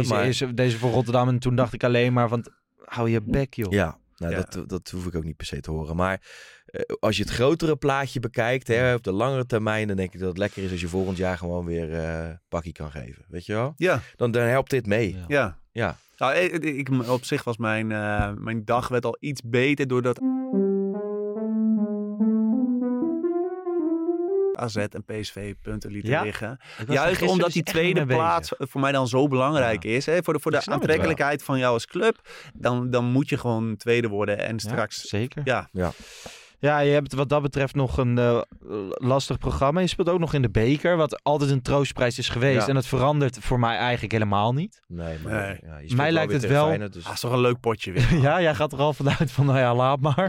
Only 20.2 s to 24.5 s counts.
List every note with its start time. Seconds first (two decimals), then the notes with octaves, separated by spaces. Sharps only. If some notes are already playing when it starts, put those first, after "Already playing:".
Already playing: C4
20.53 G3
20.93 G#3
21.35 A3
21.77 G#3
22.20 A3
22.53 C4
22.61 B3
22.81 B3
23.02 E4
23.23 F4
23.44 F#4
23.65 F4
23.79 D#4
23.86 E4
24.06 F4
24.28 G4